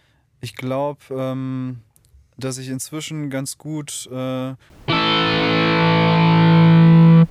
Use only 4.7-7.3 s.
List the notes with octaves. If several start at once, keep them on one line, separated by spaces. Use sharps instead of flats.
E3 A4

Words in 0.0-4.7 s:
Ich glaube, ähm, dass ich inzwischen ganz gut äh,